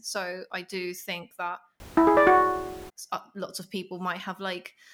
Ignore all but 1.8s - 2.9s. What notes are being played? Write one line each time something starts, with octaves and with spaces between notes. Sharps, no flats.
E4
G#4
D5
F#4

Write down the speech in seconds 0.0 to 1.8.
So I do think that